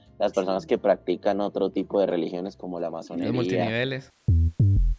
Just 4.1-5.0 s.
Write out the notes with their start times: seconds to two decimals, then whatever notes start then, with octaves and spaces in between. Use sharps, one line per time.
4.28 E2
4.60 G2
4.76 E1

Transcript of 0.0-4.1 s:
las personas que practican otro tipo de religiones como la Los masonería, multiniveles.